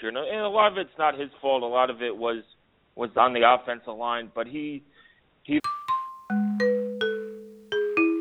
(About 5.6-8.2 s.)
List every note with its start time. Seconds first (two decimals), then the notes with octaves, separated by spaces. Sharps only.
5.64 D6
5.88 C6
6.30 G#3
6.60 B4
7.01 A4
7.72 G#4
7.97 E4